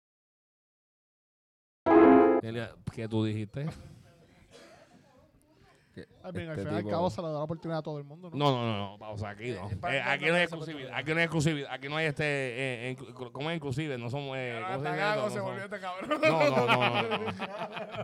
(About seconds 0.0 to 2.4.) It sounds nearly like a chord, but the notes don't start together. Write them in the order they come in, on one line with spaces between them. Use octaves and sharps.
E4 G#4 F4 A4 C4